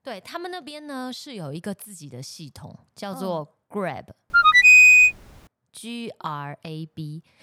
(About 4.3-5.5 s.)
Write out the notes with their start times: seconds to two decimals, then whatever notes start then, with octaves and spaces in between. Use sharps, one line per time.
4.34 F6
4.44 D#6
4.53 B6
4.63 D#7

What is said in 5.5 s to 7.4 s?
G R A B，